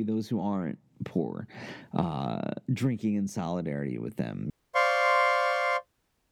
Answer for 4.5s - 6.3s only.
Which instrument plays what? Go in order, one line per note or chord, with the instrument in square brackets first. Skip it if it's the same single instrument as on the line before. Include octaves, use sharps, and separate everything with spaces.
[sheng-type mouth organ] C5 D5 F5 C6 C#6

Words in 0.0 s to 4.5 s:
those who aren't poor uh, drinking in solidarity with them.